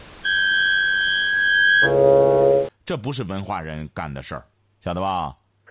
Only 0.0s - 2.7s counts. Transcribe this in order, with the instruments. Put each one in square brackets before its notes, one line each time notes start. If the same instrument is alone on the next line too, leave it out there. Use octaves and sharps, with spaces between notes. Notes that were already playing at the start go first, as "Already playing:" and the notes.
[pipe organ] G6 G#6
[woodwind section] C#2 A2 C#3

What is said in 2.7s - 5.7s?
这不是文化人干的事儿，晓得吧？